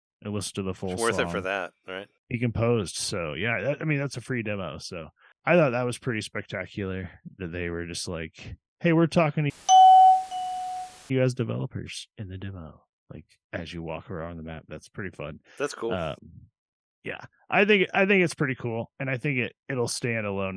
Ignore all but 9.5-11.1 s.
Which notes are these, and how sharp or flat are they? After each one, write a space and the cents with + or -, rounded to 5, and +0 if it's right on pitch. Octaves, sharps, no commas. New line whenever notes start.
F#5 +30
F#5 -5